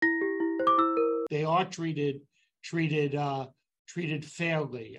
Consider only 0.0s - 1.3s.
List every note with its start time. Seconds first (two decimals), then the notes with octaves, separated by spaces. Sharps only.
0.02 E4 A#6
0.21 G4
0.40 E4
0.60 C5
0.67 D6
0.78 E4 E6
0.97 A#4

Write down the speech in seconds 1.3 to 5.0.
They are treated treated uh, treated fairly.